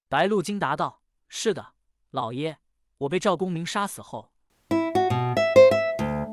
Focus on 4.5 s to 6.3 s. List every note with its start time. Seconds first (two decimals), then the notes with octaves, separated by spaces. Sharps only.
4.71 E4
4.95 F#4
5.10 B2
5.37 E5
5.56 C5
5.71 E5
5.99 D2